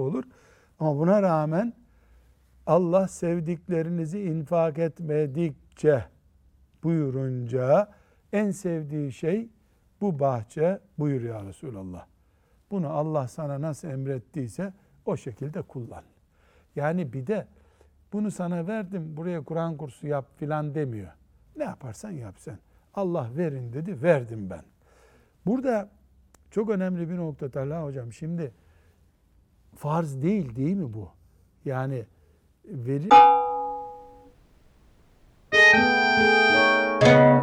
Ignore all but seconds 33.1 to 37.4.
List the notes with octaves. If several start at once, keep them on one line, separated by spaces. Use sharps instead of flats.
C#4 B4 G#5 B5 D#6
G#4 A4 D#5
A3 B3 G5
A3 G#4
D#4 A#4 C#5
C#3 B3 D#5